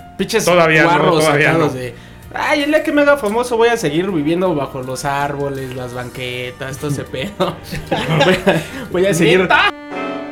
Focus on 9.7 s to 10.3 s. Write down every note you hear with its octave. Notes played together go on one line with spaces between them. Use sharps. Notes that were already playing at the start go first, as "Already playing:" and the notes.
Already playing: D4
F#2 C#3 F#3 A3 C4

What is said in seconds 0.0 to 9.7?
pinches Todavía no, guarros todavía sacados no. de Ay, el día que me haga famoso voy a seguir viviendo bajo los árboles, las banquetas, todo ese pedo. voy, a, voy a seguir